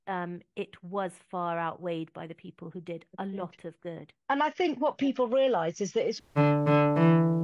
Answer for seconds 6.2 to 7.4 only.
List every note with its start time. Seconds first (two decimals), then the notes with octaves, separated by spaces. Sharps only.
6.36 D3
6.67 D3
6.96 E3